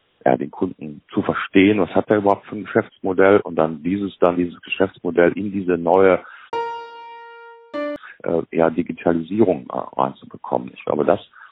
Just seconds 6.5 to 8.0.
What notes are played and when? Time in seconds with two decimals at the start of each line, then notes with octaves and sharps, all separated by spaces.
6.53 A#4 A#5
7.74 D4 D5